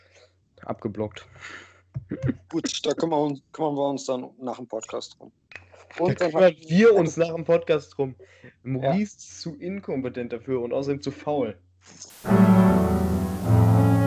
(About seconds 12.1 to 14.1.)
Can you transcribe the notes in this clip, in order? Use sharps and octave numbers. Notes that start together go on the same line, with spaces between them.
A2 F#3 G3 A3
E2
G2
F2 A2 G3
C#4